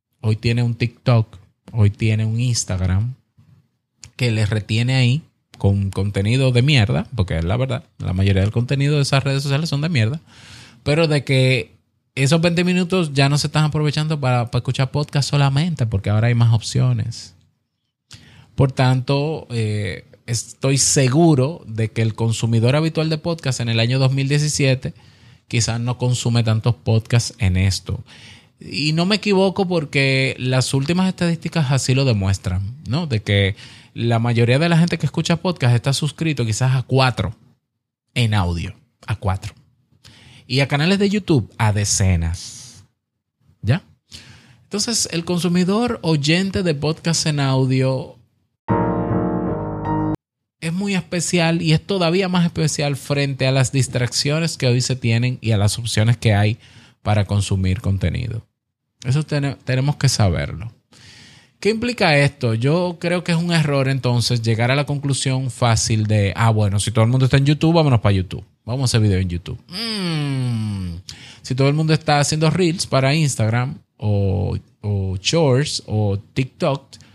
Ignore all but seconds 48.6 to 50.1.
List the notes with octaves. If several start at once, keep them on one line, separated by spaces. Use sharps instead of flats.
B1 A#2 F3 A#5
B1 A#2 F3
G#1 G#2 D#3
G#1 G#2 D#3 A#5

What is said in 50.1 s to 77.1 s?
es muy especial y es todavía más especial frente a las distracciones que hoy se tienen y a las opciones que hay para consumir contenido. Eso tenemos que saberlo. ¿Qué implica esto? Yo creo que es un error entonces llegar a la conclusión fácil de, ah, bueno, si todo el mundo está en YouTube, vámonos para YouTube. Vamos a hacer video en YouTube. Mm. Si todo el mundo está haciendo reels para Instagram o, o Shorts o TikTok,